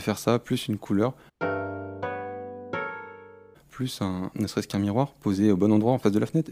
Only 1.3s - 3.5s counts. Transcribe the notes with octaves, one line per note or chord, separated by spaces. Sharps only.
G2 A3 A#4
B3 B4 C#5
A4 A#4 C#5